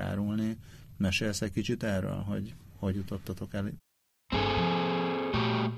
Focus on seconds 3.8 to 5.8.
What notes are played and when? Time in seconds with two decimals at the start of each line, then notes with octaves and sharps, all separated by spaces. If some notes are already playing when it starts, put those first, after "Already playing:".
4.32 G1 A3 C4 G#4 A4
4.57 F3
5.33 A#2 A3 F#4 G4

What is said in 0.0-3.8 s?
árulni. Mesélsz egy kicsit erről, hogy hogy jutottatok el,